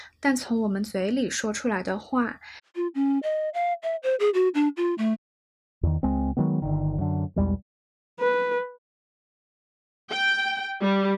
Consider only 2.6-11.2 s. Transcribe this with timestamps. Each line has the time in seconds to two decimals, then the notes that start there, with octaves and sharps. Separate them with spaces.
2.76 F4
2.95 C#4
3.23 D#5
3.54 F5
3.83 E5
4.03 C5
4.20 G#4
4.34 F#4
4.55 D4
4.77 F4
4.98 A3
5.83 E2 D#3
6.03 C#2 G#3 C4
6.37 D#3 F#3 G#3 B3
6.62 G1 D3 D#3
6.98 F#2 D3
7.36 B1 E2 G3 G#3
8.20 B4
10.10 G5
10.80 G3